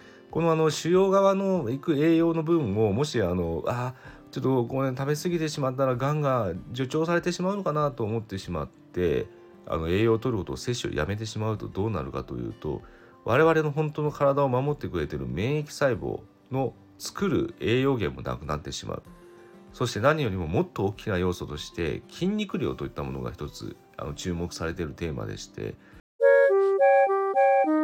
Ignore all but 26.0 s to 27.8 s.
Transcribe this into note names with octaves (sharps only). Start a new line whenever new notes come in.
A#4 C#5
G4
C#5 G5
G4
C#5 G5
D#4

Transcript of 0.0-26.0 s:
このあの腫瘍側のいく栄養の分をもしあのあちょっとこれ食べ過ぎてしまったらがんが助長されてしまうのかなと思ってしまってあの栄養を取ることを摂取をやめてしまうとどうなるかというと我々の本当の体を守ってくれてる免疫細胞の作る栄養源もなくなってしまうそして何よりももっと大きな要素として筋肉量といったものが一つあの注目されているテーマでして